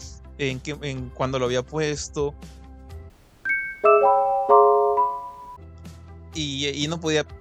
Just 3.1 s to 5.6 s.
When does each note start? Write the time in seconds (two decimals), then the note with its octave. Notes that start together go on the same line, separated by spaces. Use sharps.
3.45 G6 C#7
3.84 G#4 D#5 E5 D6 E6 E7
4.01 C#5 G5 B5
4.49 G#4 C#5 F5 A#5 C6 D6
4.97 B5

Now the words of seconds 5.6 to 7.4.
Y, no podía